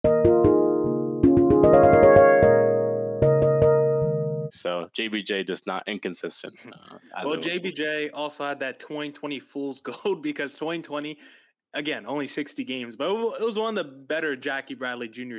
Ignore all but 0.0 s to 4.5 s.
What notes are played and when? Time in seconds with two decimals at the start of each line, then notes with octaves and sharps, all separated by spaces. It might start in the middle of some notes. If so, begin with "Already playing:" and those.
0.04 D#3 A#3 A#4 D#5
0.25 F4 A#4
0.44 D#4 G#4
0.84 C#3 A#3
1.23 C#4 F4
1.37 C#4 F4
1.50 D#4 G#4
1.63 D#3 G#3 A#4 D#5
1.73 C#5 F5
1.83 C#5 F5
1.93 A#4 D#5
2.03 G#4 C#5
2.16 C#5 F5
2.43 A#2 G#3 A#4 D#5
3.22 C#3 A#3 A#4 D#5
3.42 A#4 D#5
3.62 A#4 D#5
4.02 D#3 G#3